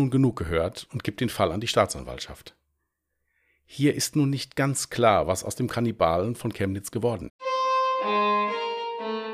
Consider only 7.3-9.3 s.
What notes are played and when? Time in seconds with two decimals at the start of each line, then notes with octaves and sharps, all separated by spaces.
7.42 C5
8.01 G#3
8.50 A#4
8.99 A3